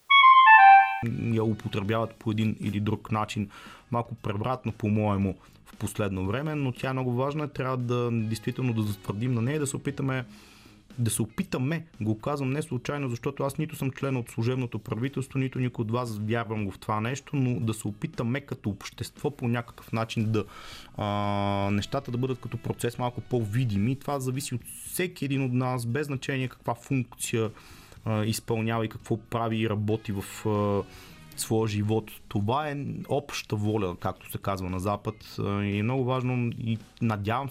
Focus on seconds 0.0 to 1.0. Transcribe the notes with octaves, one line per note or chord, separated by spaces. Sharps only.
C#6
C6
C6
A5
G5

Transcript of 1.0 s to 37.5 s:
я употребяват по един или друг начин, малко превратно по-моему в последно време, но тя е много важна. Трябва да действително да затвърдим на нея и да се опитаме да се опитаме, го казвам не случайно, защото аз нито съм член от служебното правителство, нито никой от вас вярвам го в това нещо, но да се опитаме като общество по някакъв начин да а, нещата да бъдат като процес малко по-видими. Това зависи от всеки един от нас, без значение каква функция изпълнява и какво прави и работи в своя живот. Това е обща воля, както се казва на Запад и е много важно и надявам